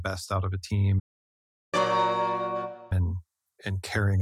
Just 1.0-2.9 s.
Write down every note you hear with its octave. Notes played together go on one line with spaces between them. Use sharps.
A#2 F#3 D5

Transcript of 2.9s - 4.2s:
and and caring